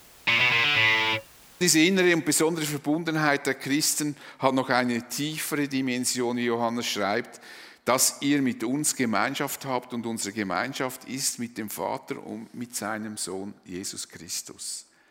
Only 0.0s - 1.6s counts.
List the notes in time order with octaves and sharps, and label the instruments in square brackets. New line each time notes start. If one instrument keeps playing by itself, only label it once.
[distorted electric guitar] A#2
B2
A#2
D3
A2